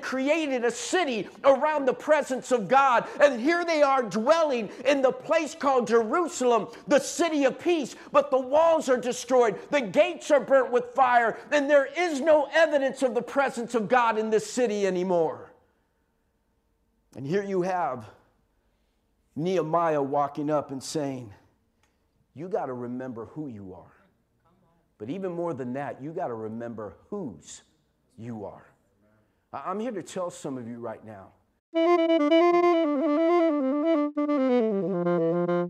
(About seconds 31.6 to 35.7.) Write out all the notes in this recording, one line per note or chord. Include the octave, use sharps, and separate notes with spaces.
E4
F4
E4
E4
D4
E4
F4
F4
F4
E4
D4
C4
E4
D4
E4
F4
E4
D4
C4
D4
E4
D4
D4
D4
C4
B3
A3
G3
E3
G3
F3
F3
E3
F3
F3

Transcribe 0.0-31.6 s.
created a city around the presence of God. And here they are dwelling in the place called Jerusalem. Jerusalem, the city of peace, but the walls are destroyed, the gates are burnt with fire, and there is no evidence of the presence of God in this city anymore. And here you have Nehemiah walking up and saying, You got to remember who you are. But even more than that, you got to remember whose you are. I'm here to tell some of you right now,